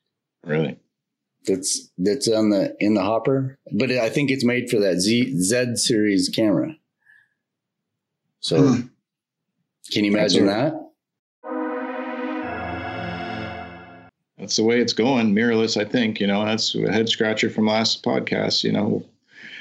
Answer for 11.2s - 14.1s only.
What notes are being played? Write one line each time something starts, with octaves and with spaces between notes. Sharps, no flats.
B3 C4 D#4 B4
F2 A2 F5 F#5 G#6 E7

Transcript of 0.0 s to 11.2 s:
Really? That's that's on the in the hopper, but I think it's made for that Z Z series camera. So, hmm. can you imagine that's that?